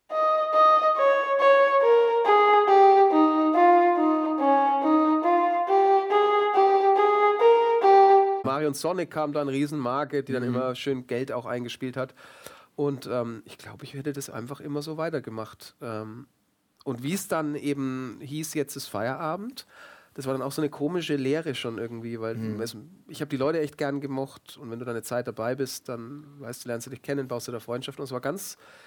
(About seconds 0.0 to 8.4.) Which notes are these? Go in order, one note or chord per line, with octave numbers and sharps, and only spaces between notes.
D#5
D#5
C#5
C#5
A#4
G#4
G4
D#4
F4
D#4
C#4
D#4
F4
G4
G#4
G4
G#4
A#4
G4